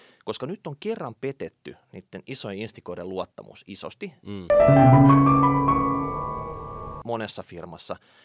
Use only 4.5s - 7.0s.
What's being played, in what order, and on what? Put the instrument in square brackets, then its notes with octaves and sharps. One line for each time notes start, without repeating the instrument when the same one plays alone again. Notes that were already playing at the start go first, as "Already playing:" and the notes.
Already playing: [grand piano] D5
E5
[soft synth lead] C#3
[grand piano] G5
[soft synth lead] B2
[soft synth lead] C#3 [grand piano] B5
[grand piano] C#6
D6
B5
C#6